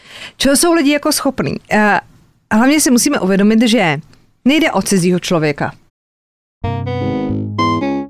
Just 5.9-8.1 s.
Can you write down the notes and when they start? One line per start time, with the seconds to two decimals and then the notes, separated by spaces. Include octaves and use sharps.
6.64 G2 C3 A#3
6.86 B3
7.01 G#1
7.29 G#2
7.58 E2 C6
7.81 C#2 C#4